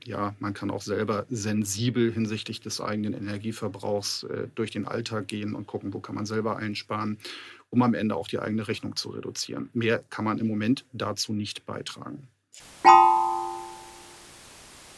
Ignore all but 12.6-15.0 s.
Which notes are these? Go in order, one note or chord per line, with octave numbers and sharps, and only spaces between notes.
F4 G5 A5 B5 C6 D#6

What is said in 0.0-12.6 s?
Ja, man kann auch selber sensibel hinsichtlich des eigenen Energieverbrauchs äh, durch den Alltag gehen und gucken, wo kann man selber einsparen, um am Ende auch die eigene Rechnung zu reduzieren. Mehr kann man im Moment dazu nicht beitragen.